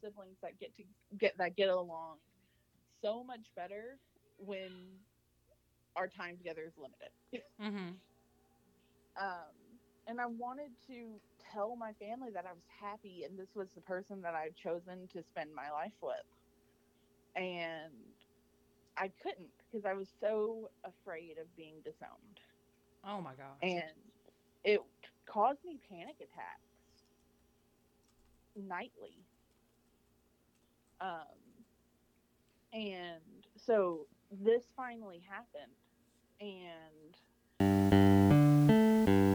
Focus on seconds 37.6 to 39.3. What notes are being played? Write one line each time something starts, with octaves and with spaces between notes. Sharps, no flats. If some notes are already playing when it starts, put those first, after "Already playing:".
Already playing: G2
G2
D3
A3
G2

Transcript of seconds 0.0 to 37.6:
siblings that get to get that get along so much better when our time together is limited. hmm um, and I wanted to tell my family that I was happy and this was the person that I'd chosen to spend my life with. And I couldn't because I was so afraid of being disowned. Oh my gosh. And it caused me panic attacks nightly. Um, and so this finally happened. And